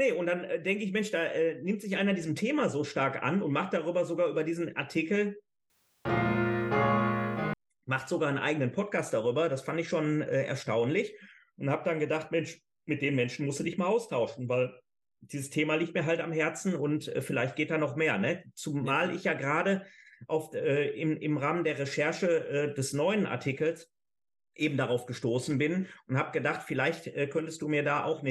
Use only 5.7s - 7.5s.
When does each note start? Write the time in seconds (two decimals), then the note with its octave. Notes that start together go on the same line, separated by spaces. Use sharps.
6.05 A#2 F3 G#3 F4
6.71 A#2 G#3 F4 G#4 C#5
7.37 D#3 G#3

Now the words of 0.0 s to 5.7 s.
Nee, und dann äh, denke ich, Mensch, da äh, nimmt sich einer diesem Thema so stark an und macht darüber sogar über diesen Artikel,